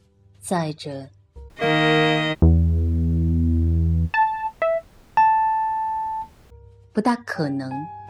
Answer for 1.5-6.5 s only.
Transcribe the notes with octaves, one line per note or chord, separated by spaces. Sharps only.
D#3 A#3 D#5
E2
A5
E5
A5